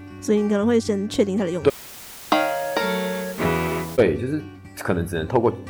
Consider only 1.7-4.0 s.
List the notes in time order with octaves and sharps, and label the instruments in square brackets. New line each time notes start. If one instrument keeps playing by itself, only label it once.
[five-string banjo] D#3 F5 [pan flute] C#5
[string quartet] F#3 A3 [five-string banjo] A#4
[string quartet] E2 C#3 E3 [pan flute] F#4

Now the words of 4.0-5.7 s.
对，就是可能只能透过